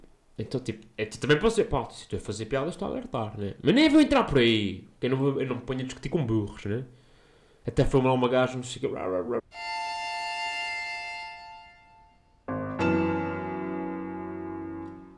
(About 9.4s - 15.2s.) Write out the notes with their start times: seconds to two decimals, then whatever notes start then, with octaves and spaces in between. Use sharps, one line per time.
9.55 F5 A5
12.48 G#1
12.79 F#2 E3 B3 A5 F6 E7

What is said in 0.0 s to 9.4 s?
Então, tipo, é, tu também posso dizer, pá, se tu a fazer piadas, estou a alertar, né? Mas nem vou entrar por aí, porque eu não, vou, eu não me ponho a discutir com burros, né? Até foi lá uma gaja, não sei blá,